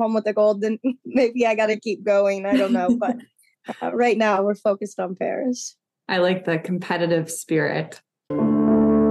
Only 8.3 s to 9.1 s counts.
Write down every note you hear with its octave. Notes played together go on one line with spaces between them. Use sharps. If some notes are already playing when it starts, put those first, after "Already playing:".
Already playing: D3 C5
A3
A3